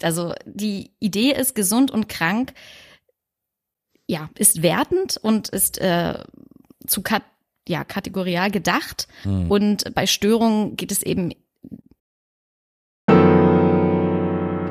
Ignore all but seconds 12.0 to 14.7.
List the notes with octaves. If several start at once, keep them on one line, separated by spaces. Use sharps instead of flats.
F#2 D#3 F3 B3 A4 E6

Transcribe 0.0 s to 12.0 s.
Also die Idee ist gesund und krank, ja, ist wertend und ist äh, zu kat ja, kategorial gedacht. Mhm. Und bei Störungen geht es eben